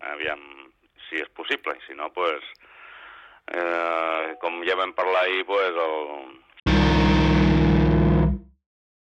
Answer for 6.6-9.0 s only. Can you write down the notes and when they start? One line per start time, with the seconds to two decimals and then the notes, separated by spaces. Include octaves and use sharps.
6.67 C2 D#3 F3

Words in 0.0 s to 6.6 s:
Aviam si és possible, i si no, pues, eh, com ja vam parlar ahir, pues, el,